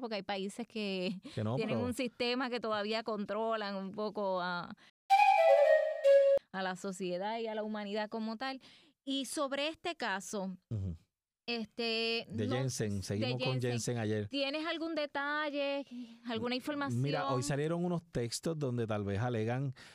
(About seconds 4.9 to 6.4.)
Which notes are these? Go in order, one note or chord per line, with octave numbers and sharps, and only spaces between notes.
G5
G#5
G5
E5
C#5
D5
D#5
C#5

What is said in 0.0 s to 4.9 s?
Porque hay países que, tienen un sistema que todavía controlan un poco a,